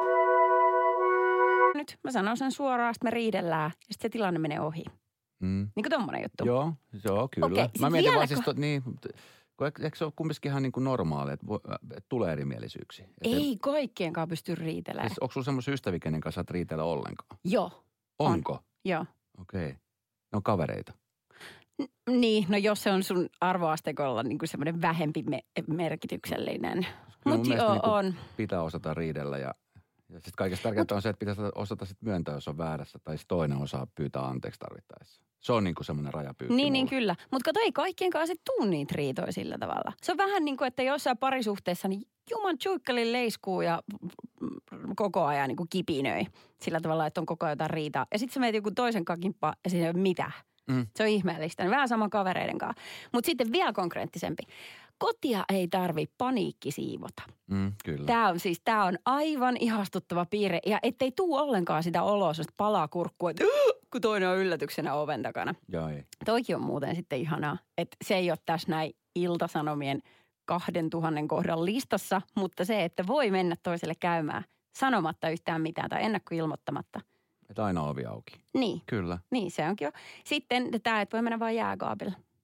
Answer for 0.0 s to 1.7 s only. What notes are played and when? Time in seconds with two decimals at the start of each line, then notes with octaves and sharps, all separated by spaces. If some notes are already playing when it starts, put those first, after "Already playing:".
Already playing: F#4 B4 E5 B5
0.95 F#4 B4 F#5 B5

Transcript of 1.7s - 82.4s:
nyt. Mä sanon sen suoraan, sitten me riidellään ja sitten se tilanne menee ohi. Mm. Niin kuin tommonen juttu. Joo, joo, kyllä. Okei, Mä sit mietin vielä vaan siis, to, niin, eikö se ole kumminkin ihan niin kuin normaali, että, voi- että tulee erimielisyyksiä? Et Ei kaikkien kanssa pysty riitelemään. Siis onko sulla semmoisia ystäviä, kenen kanssa et riitellä ollenkaan? Joo, On. Onko? joo. Okei. Ne on kavereita. Niin, no jos se on sun arvoasteikolla niin kuin semmoinen vähempi me- merkityksellinen. Mutta joo, niinku on. Pitää osata riidellä ja, ja sitten kaikesta tärkeintä on se, että pitää osata sit myöntää, jos on väärässä, tai sit toinen osaa pyytää anteeksi tarvittaessa. Se on niinku semmoinen rajapyykki Niin, niin kyllä. Mutta kato, ei kaikkien kanssa tuu niitä riitoja sillä tavalla. Se on vähän niin kuin, että jossain parisuhteessa niin juman tsuikkali leiskuu ja koko ajan niin kuin kipinöi. Sillä tavalla, että on koko ajan jotain riitaa. Ja sitten sä meet joku toisen kakimpa ja siinä ei ole mitään. Mm. Se on ihmeellistä. Niin vähän sama kavereiden kanssa. Mutta sitten vielä konkreettisempi. Kotia ei tarvi paniikki siivota. Mm, kyllä. Tämä on siis, tämä on aivan ihastuttava piirre. Ja ettei tuu ollenkaan sitä oloa, sellaista palaa kurkkua, että kun toinen on yllätyksenä oven takana. Ei. Toikin on muuten sitten ihanaa, että se ei ole tässä näin iltasanomien kahden tuhannen kohdan listassa, mutta se, että voi mennä toiselle käymään sanomatta yhtään mitään tai ennakkoilmoittamatta. Että aina ovi auki. Niin, Kyllä. niin se onkin jo. Sitten tämä, että voi mennä vain jääkaapilla.